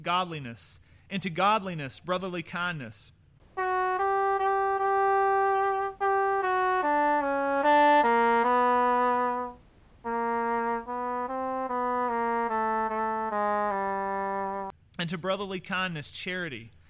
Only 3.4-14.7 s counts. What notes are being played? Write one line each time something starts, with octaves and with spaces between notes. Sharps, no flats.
F#4
G4
G4
G4
G4
F#4
D4
C#4
D4
A#3
B3
A#3
B3
C4
B3
A#3
A3
A3
G#3
G3